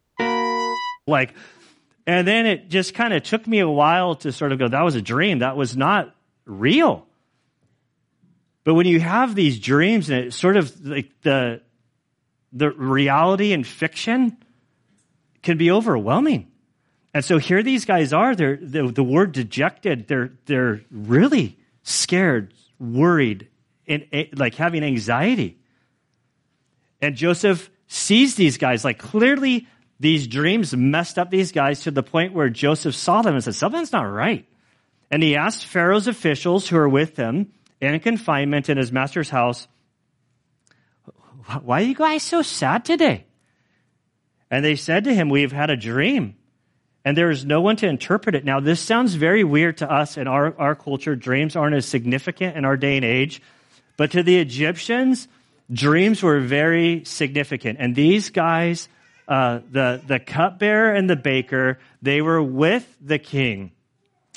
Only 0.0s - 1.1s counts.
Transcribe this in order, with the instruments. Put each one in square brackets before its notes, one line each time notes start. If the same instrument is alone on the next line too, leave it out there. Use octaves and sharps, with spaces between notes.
[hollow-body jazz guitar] A#3 F#4 A#4 [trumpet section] B5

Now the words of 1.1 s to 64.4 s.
Like, and then it just kind of took me a while to sort of go, that was a dream. That was not real. But when you have these dreams and it's sort of like the, the reality and fiction can be overwhelming. And so here these guys are, they're, the, the word dejected, they're, they're really scared, worried, and like having anxiety. And Joseph sees these guys like clearly these dreams messed up these guys to the point where Joseph saw them and said, something's not right. And he asked Pharaoh's officials who are with him in confinement in his master's house, why are you guys so sad today? And they said to him, we've had a dream and there is no one to interpret it. Now, this sounds very weird to us in our, our culture. Dreams aren't as significant in our day and age. But to the Egyptians, dreams were very significant. And these guys, uh, the, the cupbearer and the baker, they were with the king.